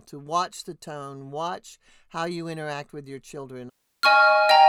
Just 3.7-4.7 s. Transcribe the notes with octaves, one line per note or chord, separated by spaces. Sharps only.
D#5 G#5 C#6 F6
D#5 G5 A#5